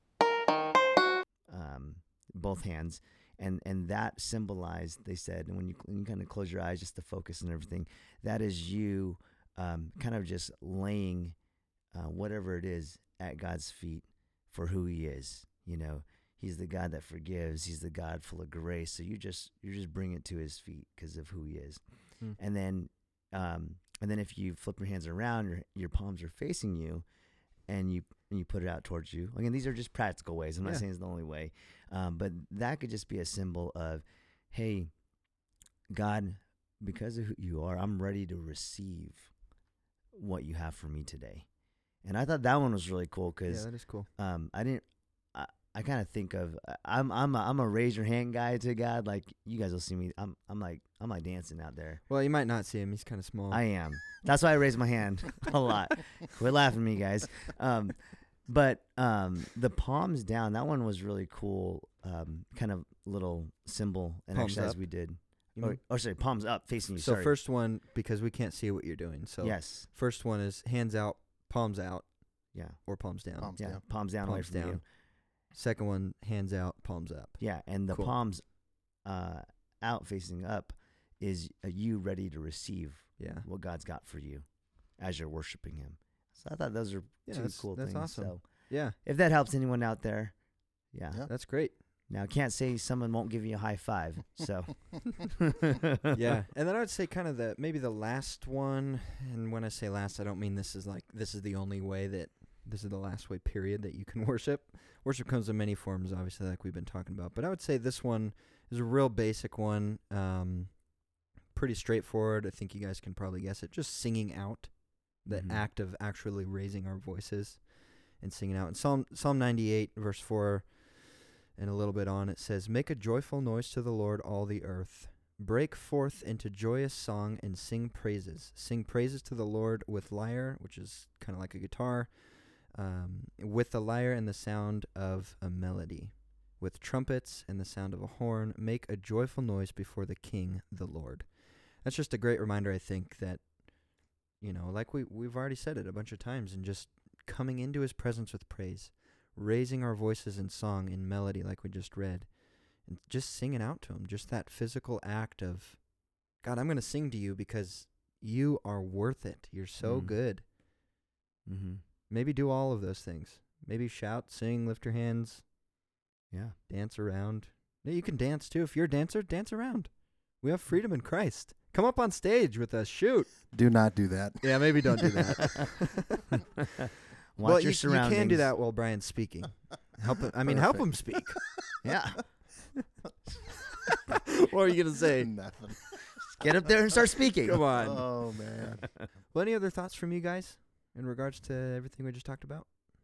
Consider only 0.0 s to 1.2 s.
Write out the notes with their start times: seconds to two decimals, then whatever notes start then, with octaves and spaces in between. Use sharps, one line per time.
0.21 A#4
0.48 D#3
0.75 C5
0.97 F#4